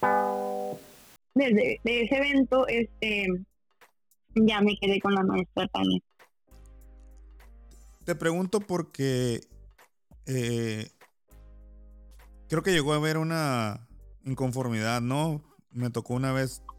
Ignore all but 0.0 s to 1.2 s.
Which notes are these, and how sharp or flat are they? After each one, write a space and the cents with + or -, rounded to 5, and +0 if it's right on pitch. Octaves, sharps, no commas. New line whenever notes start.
G3 +40 B3 +20 G#5 +10